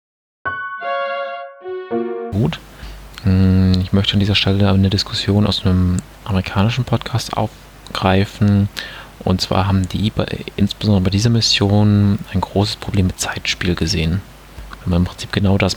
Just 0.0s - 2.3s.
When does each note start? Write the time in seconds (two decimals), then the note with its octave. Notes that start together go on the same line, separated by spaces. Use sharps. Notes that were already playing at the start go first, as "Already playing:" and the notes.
0.45 C#6 F#6
0.80 C#5 F5
1.62 F#4
1.91 A#3 F4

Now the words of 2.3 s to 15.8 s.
gut. Hm, ich möchte an dieser Stelle eine Diskussion aus einem amerikanischen Podcast aufgreifen. Und zwar haben die bei, insbesondere bei dieser Mission ein großes Problem mit Zeitspiel gesehen. Wenn man im Prinzip genau das